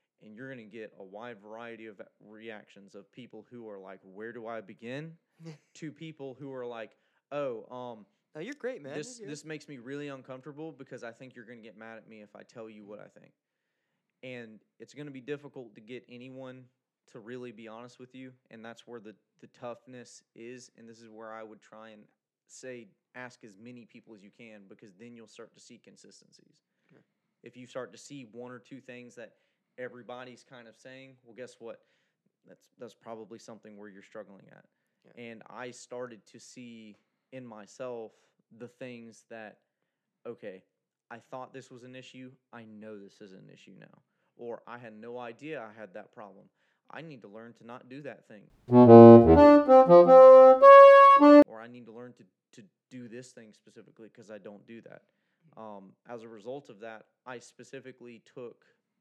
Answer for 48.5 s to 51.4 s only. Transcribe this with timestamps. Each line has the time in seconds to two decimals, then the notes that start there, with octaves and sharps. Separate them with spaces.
48.70 B2
48.86 A#2
49.23 E2
49.36 D4
49.68 C4
49.88 F3
50.07 C4
50.62 C#5
51.21 D4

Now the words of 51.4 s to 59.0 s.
Or I need to learn to, to do this thing specifically because I don't do that. Um, as a result of that, I specifically took